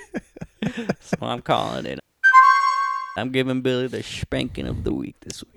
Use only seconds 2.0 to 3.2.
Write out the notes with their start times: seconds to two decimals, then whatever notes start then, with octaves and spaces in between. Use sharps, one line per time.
2.24 G6
2.33 C6
2.42 C#6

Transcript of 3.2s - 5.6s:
I'm giving Billy the spanking of the week this week.